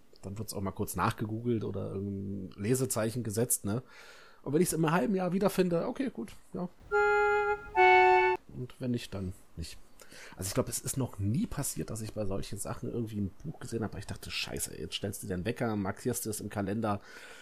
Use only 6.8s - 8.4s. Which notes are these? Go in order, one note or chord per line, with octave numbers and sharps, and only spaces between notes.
G#4 F6
F#4 F#5 A5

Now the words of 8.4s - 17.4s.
Und wenn nicht, dann nicht. Also ich glaube, es ist noch nie passiert, dass ich bei solchen Sachen irgendwie ein Buch gesehen habe, aber ich dachte, scheiße, jetzt stellst du den Wecker, markierst es im Kalender,